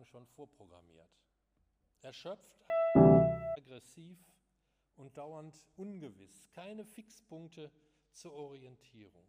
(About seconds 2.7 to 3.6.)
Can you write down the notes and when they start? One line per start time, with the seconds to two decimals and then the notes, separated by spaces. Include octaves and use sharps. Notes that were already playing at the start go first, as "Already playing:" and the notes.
Already playing: E5
2.95 D2 C3 E3 G3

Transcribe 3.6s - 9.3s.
aggressiv und dauernd ungewiss. Keine Fixpunkte zur Orientierung.